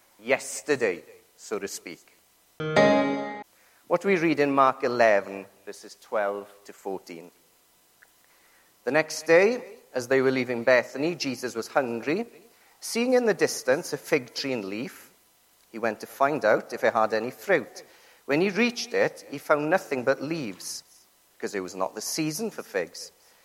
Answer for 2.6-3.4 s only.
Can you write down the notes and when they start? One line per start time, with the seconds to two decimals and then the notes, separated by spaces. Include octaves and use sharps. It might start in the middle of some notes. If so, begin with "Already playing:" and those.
Already playing: D#3
2.76 G#3 C#4 G#4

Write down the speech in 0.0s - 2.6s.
yesterday, so to speak.